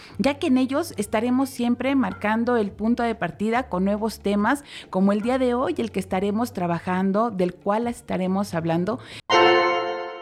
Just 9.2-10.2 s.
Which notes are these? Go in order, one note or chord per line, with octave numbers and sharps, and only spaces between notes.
F4 A4 C5 F#5 A#5 C6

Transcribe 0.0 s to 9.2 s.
ya que en ellos estaremos siempre marcando el punto de partida con nuevos temas como el día de hoy, el que estaremos trabajando, del cual estaremos hablando